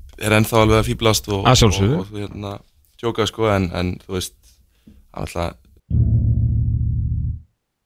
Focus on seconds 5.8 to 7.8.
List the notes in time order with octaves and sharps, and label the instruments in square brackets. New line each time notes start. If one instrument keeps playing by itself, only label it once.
[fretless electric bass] D#1 B1 A2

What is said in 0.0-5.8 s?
er ennþá alveg að fýblast og, og, og, og hérna, tjóka sko, en, en þú veist alltaf